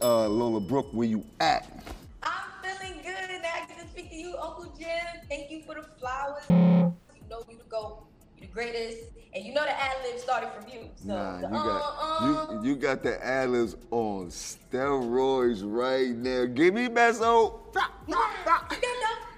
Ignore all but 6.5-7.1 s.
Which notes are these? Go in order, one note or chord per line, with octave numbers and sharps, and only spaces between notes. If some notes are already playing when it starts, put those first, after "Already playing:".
Already playing: F3 G#3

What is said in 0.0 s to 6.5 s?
Uh, Lola Brooke, where you at? I'm feeling good and I get to speak to you, Uncle Jim. Thank you for the flowers.